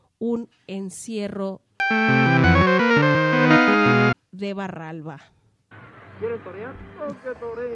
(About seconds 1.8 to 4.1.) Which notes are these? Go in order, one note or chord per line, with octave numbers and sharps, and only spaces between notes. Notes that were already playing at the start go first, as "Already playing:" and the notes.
Already playing: G5
A3
C3
E3
F2 F#5
C#5
F#3
C5
A#3 B4
A#4
D3
C5
D#3
B3
D#4 F5
G#3
B2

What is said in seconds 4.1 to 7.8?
de Barralba.